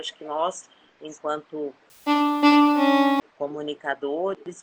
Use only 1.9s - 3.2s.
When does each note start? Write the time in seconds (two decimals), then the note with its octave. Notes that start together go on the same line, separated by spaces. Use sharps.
2.07 D4
2.43 D4
2.77 C#4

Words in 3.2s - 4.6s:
comunicadores,